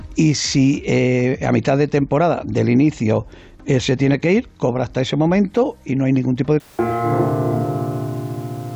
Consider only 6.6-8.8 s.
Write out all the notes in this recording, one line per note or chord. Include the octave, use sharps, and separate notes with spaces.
A#2
D3
C3
A#2
A#2
C3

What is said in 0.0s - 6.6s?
Y si eh, a mitad de temporada, del inicio, eh, se tiene que ir, cobra hasta ese momento y no hay ningún tipo de